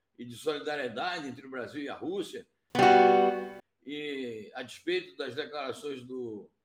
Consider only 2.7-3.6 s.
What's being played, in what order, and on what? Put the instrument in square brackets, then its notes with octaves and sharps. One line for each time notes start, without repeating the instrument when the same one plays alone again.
[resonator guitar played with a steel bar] B3
G3
F#4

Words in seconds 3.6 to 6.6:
e a despeito das declarações do